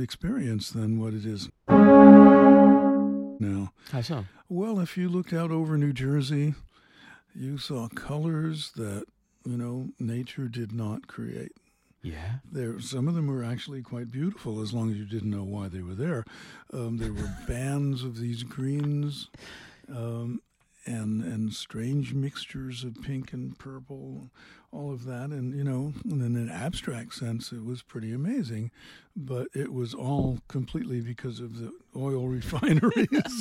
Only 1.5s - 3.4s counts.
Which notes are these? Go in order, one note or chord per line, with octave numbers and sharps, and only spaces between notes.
G#3 C#4